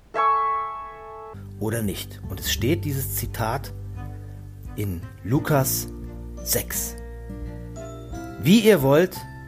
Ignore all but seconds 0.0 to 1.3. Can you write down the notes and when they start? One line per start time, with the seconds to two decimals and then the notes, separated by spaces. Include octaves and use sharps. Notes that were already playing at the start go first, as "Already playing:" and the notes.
0.14 A4 E5 G#5 C#6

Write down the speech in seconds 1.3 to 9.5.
oder nicht. Und es steht dieses Zitat in Lukas 6. Wie ihr wollt,